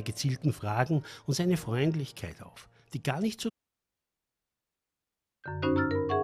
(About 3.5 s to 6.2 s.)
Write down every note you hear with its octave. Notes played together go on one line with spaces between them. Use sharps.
F#2 D3 G6
G2 C#4 D#4 F#4 C5 F#6
A#5 E6 F6 A6
A#4 B5
G#4 E5 F#5 C#6